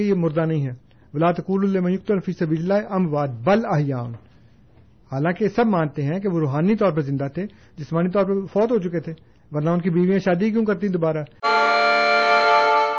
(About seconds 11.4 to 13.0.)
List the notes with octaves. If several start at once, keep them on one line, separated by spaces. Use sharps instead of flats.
A4 D5 F5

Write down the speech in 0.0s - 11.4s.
یہ مردہ نہیں ہے۔ بلاتقول المیت الفی سب اللہ ام واد بل احیان حالانکہ سب مانتے ہیں کہ وہ روحانی طور پر زندہ تھے، جسمانی طور پر فوت ہو چکے تھے۔ ورنہ ان کی بیویاں شادی کیوں کرتی دوبارہ؟